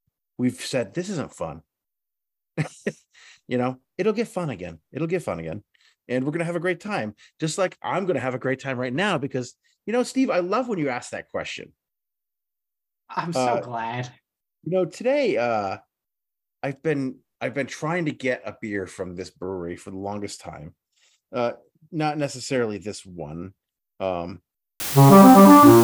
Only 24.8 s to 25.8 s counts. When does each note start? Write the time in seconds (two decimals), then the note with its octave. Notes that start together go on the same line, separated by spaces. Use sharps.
24.95 C#3
25.10 G3
25.23 C4
25.35 G3
25.47 D4
25.65 A#2